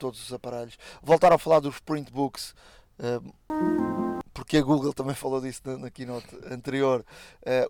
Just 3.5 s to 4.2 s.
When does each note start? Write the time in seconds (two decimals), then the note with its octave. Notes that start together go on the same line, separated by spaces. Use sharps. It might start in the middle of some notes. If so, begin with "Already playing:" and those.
Already playing: D#4
3.60 F3
3.66 A3
3.78 A2 C4
3.96 F3 A3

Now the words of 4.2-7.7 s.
porque a Google também falou disso na, na keynote anterior. Uh,